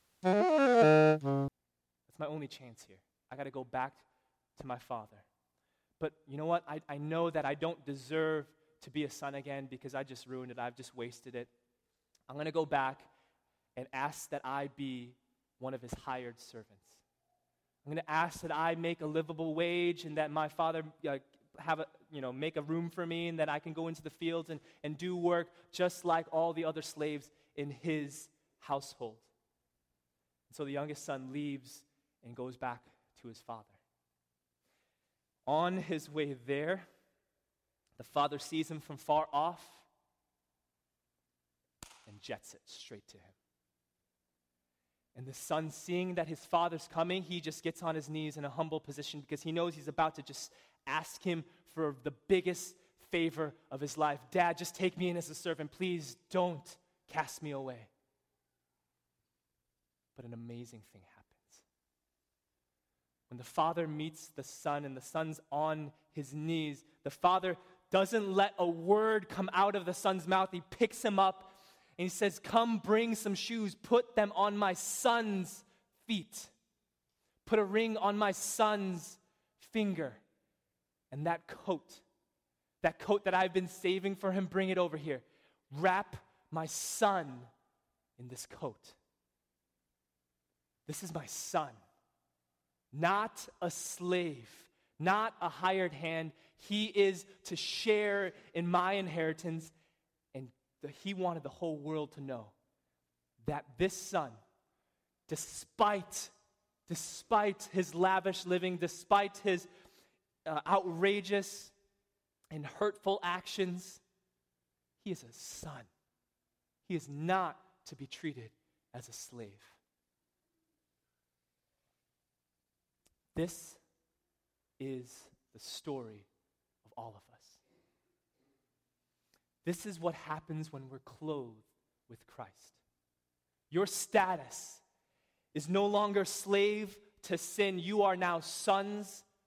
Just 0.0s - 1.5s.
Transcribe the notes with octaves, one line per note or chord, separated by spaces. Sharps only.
F#3
G#3
F#4
D#4
C#4
B3
A#3
D#3
C#3